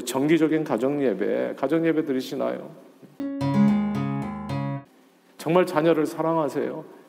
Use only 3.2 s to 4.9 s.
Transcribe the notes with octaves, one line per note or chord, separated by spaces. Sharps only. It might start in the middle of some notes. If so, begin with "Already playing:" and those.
Already playing: C#4
C#3
G#3
D#2
C#3
D#2
C#3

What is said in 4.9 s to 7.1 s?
정말 자녀를 사랑하세요.